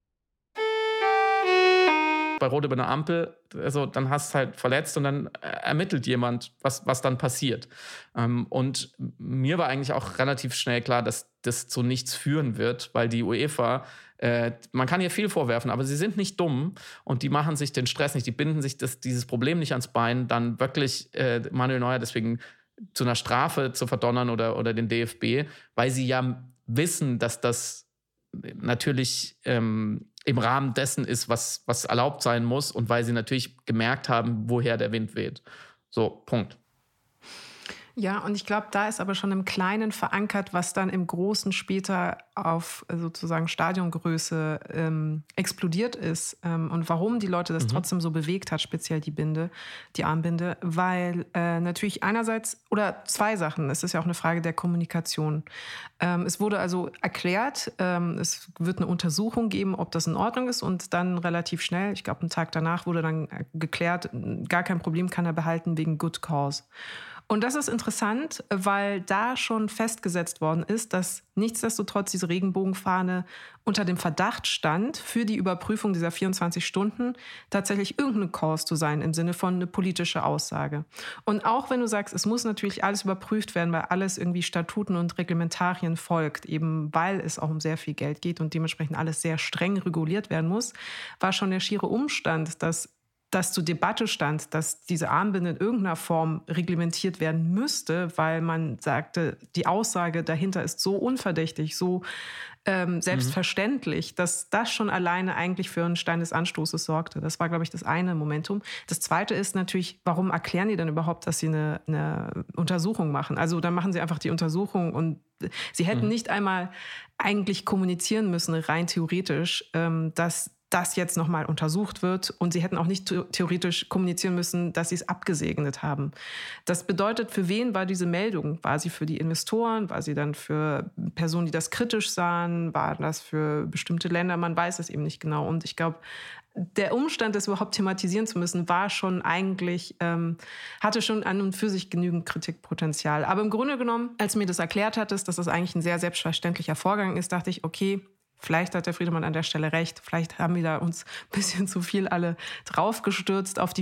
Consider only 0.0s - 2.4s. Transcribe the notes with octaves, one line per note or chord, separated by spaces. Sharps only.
A4
G4
F#4
D#4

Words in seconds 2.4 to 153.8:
bei Rot über eine Ampel, also dann hast du halt verletzt und dann ermittelt jemand, was, was dann passiert. Ähm, und mir war eigentlich auch relativ schnell klar, dass das zu nichts führen wird, weil die UEFA, äh, man kann ihr viel vorwerfen, aber sie sind nicht dumm und die machen sich den Stress nicht, die binden sich das, dieses Problem nicht ans Bein, dann wirklich äh, Manuel Neuer deswegen zu einer Strafe zu verdonnern oder, oder den DFB, weil sie ja wissen, dass das natürlich ähm, im Rahmen dessen ist, was, was erlaubt sein muss und weil sie natürlich gemerkt haben, woher der Wind weht. So, Punkt. Ja, und ich glaube, da ist aber schon im Kleinen verankert, was dann im Großen später auf sozusagen Stadiongröße ähm, explodiert ist ähm, und warum die Leute das mhm. trotzdem so bewegt hat, speziell die Binde, die Armbinde, weil äh, natürlich einerseits oder zwei Sachen, es ist ja auch eine Frage der Kommunikation. Ähm, es wurde also erklärt, ähm, es wird eine Untersuchung geben, ob das in Ordnung ist und dann relativ schnell, ich glaube einen Tag danach wurde dann geklärt, gar kein Problem kann er behalten wegen Good Cause. Und das ist interessant, weil da schon festgesetzt worden ist, dass nichtsdestotrotz diese Regenbogenfahne unter dem Verdacht stand, für die Überprüfung dieser 24 Stunden tatsächlich irgendeine Cause zu sein im Sinne von eine politische Aussage. Und auch wenn du sagst, es muss natürlich alles überprüft werden, weil alles irgendwie Statuten und Reglementarien folgt, eben weil es auch um sehr viel Geld geht und dementsprechend alles sehr streng reguliert werden muss, war schon der schiere Umstand, dass das zur Debatte stand, dass diese Armbinde in irgendeiner Form reglementiert werden müsste, weil man sagte, die Aussage dahinter ist so unverdächtig, so ähm, selbstverständlich, mhm. dass das schon alleine eigentlich für einen Stein des Anstoßes sorgte. Das war, glaube ich, das eine Momentum. Das zweite ist natürlich, warum erklären die denn überhaupt, dass sie eine, eine Untersuchung machen? Also dann machen sie einfach die Untersuchung und sie hätten mhm. nicht einmal eigentlich kommunizieren müssen, rein theoretisch, ähm, dass das jetzt nochmal untersucht wird. Und sie hätten auch nicht theoretisch kommunizieren müssen, dass sie es abgesegnet haben. Das bedeutet, für wen war diese Meldung? War sie für die Investoren? War sie dann für Personen, die das kritisch sahen? War das für bestimmte Länder? Man weiß es eben nicht genau. Und ich glaube, der Umstand, das überhaupt thematisieren zu müssen, war schon eigentlich, ähm, hatte schon an und für sich genügend Kritikpotenzial. Aber im Grunde genommen, als mir das erklärt hattest, dass das eigentlich ein sehr selbstverständlicher Vorgang ist, dachte ich, okay, Vielleicht hat der Friedemann an der Stelle recht. Vielleicht haben wir da uns ein bisschen zu viel alle draufgestürzt auf die